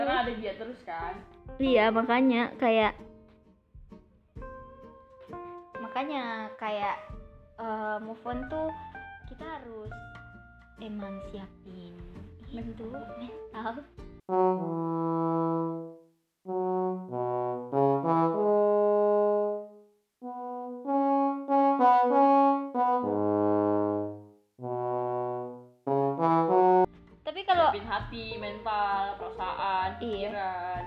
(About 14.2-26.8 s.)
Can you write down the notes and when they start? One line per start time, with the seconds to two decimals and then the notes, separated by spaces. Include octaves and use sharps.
14.29 F#3
14.60 E3
16.47 F#3
17.10 B2
17.72 C#3
18.04 E3
18.35 G#3
20.23 B3
20.86 C#4
21.49 C#4
21.80 B3
22.11 C#4
22.74 B3
23.04 G#2
24.61 B2
25.87 C#3
26.19 E3
26.49 F#3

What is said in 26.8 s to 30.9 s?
tapi kalau siapin hati mental perasaan Iya. pikiran.